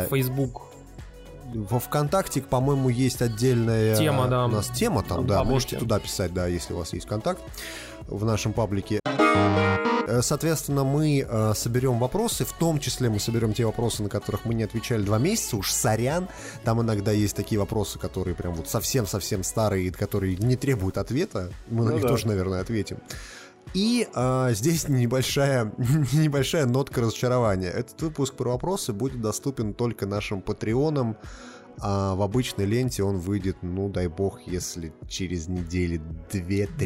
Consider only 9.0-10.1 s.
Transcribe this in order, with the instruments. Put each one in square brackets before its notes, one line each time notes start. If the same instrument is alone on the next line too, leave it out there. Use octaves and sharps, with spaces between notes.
[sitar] C3
A#3 D#4 G#4
[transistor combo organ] G2
[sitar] G#3 A#4
[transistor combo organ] A#3 B3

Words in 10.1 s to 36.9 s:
Э, Соответственно, мы э, соберем вопросы, в том числе мы соберем те вопросы, на которых мы не отвечали два месяца, уж сорян. Там иногда есть такие вопросы, которые прям вот совсем-совсем старые, которые не требуют ответа. Мы на Ну них да. тоже, наверное, ответим. И а, здесь небольшая, небольшая нотка разочарования. Этот выпуск про вопросы будет доступен только нашим патреонам. А в обычной ленте он выйдет, ну дай бог, если через недели две-три.